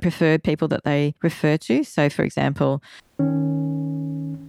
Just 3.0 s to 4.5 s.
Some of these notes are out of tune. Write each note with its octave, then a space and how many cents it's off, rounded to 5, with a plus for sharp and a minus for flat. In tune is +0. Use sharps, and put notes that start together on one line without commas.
D#3 +0 C#4 -5